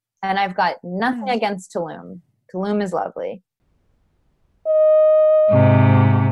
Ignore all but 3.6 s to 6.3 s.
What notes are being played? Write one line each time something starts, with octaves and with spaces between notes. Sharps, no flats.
D#5
G#2 C3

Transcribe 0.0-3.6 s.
And I've got nothing mm. against Tulum. Tulum is lovely,